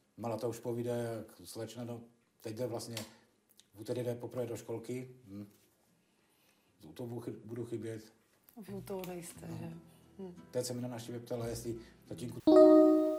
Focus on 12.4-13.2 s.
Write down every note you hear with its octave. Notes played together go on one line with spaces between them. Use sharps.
D#4 F#4 D#5